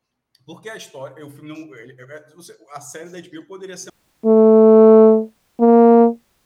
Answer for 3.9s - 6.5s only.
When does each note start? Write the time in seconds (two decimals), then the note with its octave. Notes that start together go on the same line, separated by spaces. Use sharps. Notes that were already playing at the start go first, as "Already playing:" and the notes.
4.26 A3
5.60 A#3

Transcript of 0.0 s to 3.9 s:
Porque a história, o filme não, ele- é- você- a série da HBO poderia ser